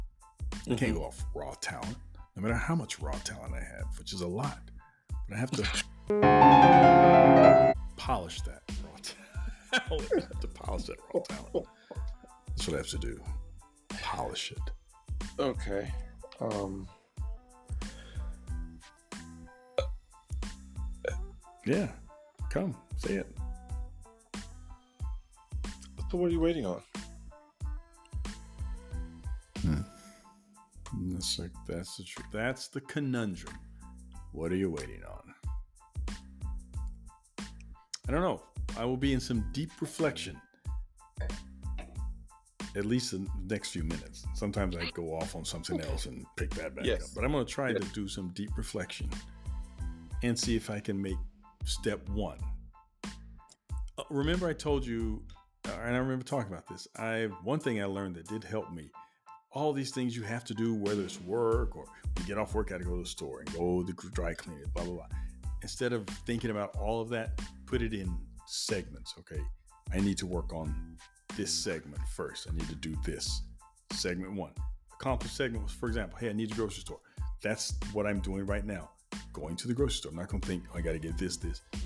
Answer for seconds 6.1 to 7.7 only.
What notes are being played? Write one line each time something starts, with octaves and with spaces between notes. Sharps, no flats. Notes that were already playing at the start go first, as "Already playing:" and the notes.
Already playing: G#3
D2
C#3 A5
G#5
F3 G5
F#5
D2 F5
F3
E5
C#3
D#5
C2 E5